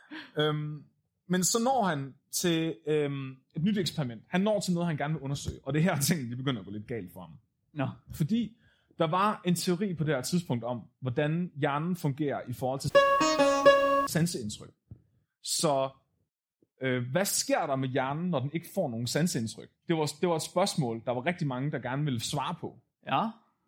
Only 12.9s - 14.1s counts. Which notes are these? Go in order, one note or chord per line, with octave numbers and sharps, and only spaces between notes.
C#5
D#4
C#4
C#5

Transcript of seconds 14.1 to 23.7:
sanseindtryk. Så øh, hvad sker der med hjernen, når den ikke får nogen sanseindtryk? Det var, det var et spørgsmål, der var rigtig mange, der gerne ville svare på. Ja.